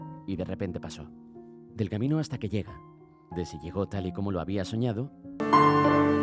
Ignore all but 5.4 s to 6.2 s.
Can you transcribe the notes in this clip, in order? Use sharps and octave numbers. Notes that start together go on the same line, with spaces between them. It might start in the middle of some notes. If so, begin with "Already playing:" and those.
Already playing: D3 A3 D4
D3 C6
A3 D4